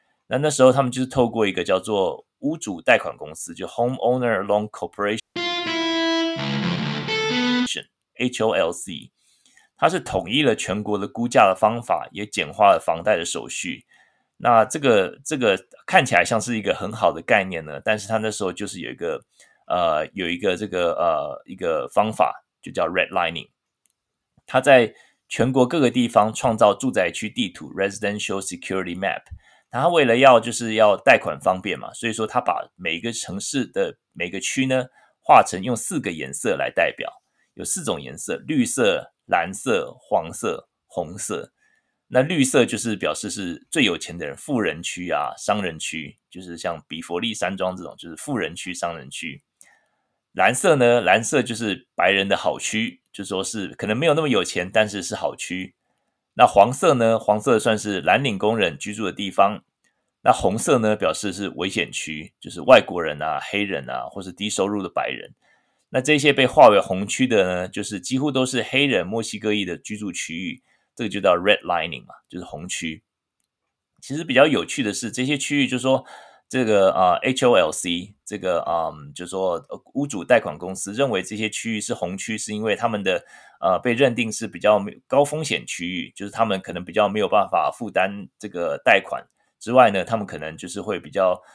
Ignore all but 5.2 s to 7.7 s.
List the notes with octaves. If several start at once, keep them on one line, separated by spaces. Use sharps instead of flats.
F4
E4
C#2
F2
D2
A4
B3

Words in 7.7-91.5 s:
HOLC，它是统一了全国的估价的方法，也简化了房贷的手续。那这个这个看起来像是一个很好的概念呢，但是它那时候就是有一个 呃有一个这个呃一个方法，就叫 Redlining，它在。全国各个地方创造住宅区地图 （Residential Security Map），他为了要就是要贷款方便嘛，所以说他把每一个城市的每个区呢画成用四个颜色来代表，有四种颜色：绿色、蓝色、黄色、红色。那绿色就是表示是最有钱的人，富人区啊，商人区，就是像比佛利山庄这种，就是富人区、商人区。蓝色呢，蓝色就是白人的好区。就说是可能没有那么有钱，但是是好区。那黄色呢？黄色算是蓝领工人居住的地方。那红色呢？表示是危险区，就是外国人啊、黑人啊，或是低收入的白人。那这些被划为红区的呢，就是几乎都是黑人、墨西哥裔的居住区域，这个就叫 redlining 嘛，就是红区。其实比较有趣的是，这些区域就是说。这个啊，HOLC 这个啊，就是说 屋主贷款公司认为这些区域是红区，是因为他们的呃被认定是比较高风险区域，就是他们可能比较没有办法负担这个贷款之外呢，他们可能就是会比较